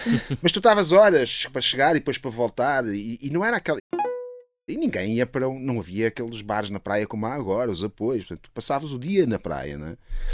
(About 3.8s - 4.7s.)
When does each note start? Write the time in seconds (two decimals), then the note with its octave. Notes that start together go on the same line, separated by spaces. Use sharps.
3.93 F4
3.99 G#5
4.05 B4